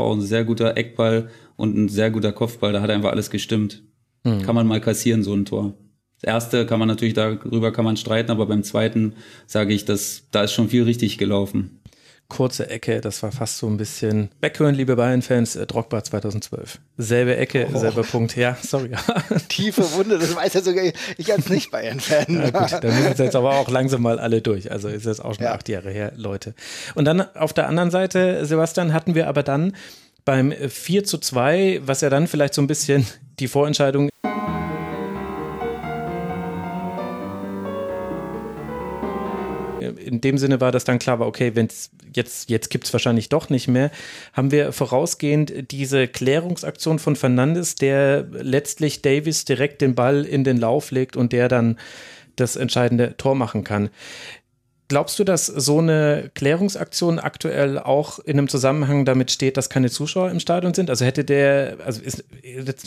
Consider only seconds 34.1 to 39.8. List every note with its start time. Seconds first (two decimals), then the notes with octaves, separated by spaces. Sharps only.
34.24 G#3 F#5
34.47 E2
34.70 D#3
34.92 G3
35.15 C#2
35.38 D#3
35.60 A#3 F#5
35.83 D#2 F5
36.07 F3
36.29 F#2 F#5
36.52 F#2
36.63 F5
36.74 F#3
36.98 B3 D5
37.21 G2
37.43 G3
37.65 A3 C#5
37.88 C2
38.11 E3
38.34 A3
38.57 D2
38.68 B4
38.80 F#3
39.02 G#3 G4
39.26 C2
39.37 F#4
39.48 D#3